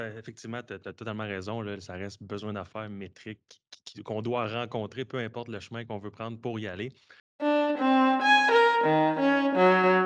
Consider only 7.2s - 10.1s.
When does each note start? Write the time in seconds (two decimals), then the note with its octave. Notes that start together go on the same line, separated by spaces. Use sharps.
7.41 D4
7.78 C4
8.23 G#5
8.52 A#4
8.85 D#3
9.20 C#4
9.56 F#3